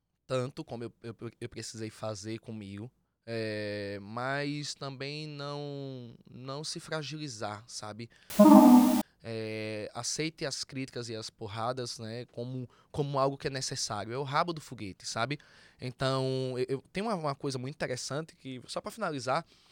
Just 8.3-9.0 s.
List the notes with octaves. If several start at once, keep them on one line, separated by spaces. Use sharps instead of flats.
G#3
D#4
D4
C4
B3